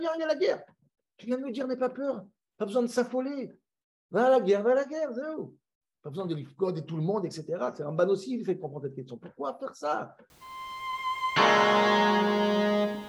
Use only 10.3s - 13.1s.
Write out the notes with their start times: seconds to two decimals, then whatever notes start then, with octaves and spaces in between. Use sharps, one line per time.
10.47 C6
11.37 A#2 C#3 F#3 G#3 A4